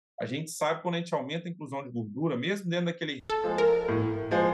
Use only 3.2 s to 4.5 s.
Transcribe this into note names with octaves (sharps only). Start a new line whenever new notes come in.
A4
F3 G#3
A#4
A2
F3 G#3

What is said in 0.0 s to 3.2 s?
A gente sabe que quando a gente aumenta a inclusão de gordura, mesmo dentro daquele